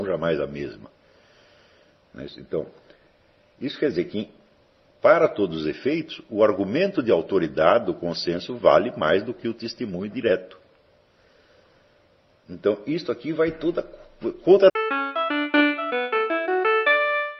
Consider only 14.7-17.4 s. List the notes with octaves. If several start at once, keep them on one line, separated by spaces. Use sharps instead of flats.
A4
C#4
E5
D4
D4
E5
B3
A4
E4
F#4
A4
D5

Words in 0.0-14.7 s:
jamais a mesma. Então, isso quer dizer que, para todos os efeitos, o argumento de autoridade do consenso vale mais do que o testemunho direto. Então, isto aqui vai toda, contra